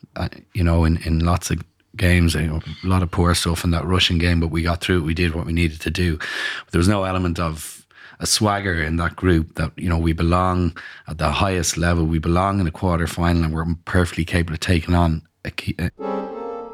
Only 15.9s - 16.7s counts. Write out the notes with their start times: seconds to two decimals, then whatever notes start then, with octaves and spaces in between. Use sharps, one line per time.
16.00 G3 C4 C#4 G#4 A4
16.31 A#3 A4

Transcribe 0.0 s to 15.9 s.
Uh, you know, in, in lots of games, a lot of poor stuff in that Russian game, but we got through it. We did what we needed to do. There was no element of a swagger in that group that you know we belong at the highest level. We belong in a quarter final, and we're perfectly capable of taking on a uh,